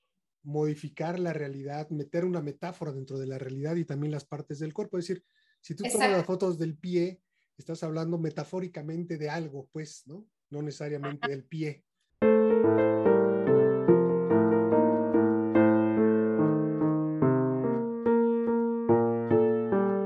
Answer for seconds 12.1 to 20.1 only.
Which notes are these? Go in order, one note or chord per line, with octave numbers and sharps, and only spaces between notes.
A3 C5
A#4
A2
C5
G3 A#4
C3 A4
F3 A#4
A#4
A2 A#4
A#4
A#3 D#4
A2 A#4
A2 C5
A3
D#3
D#3
C3
A#3
A#3
A#3
A#2 A#4
A#2 A4
G3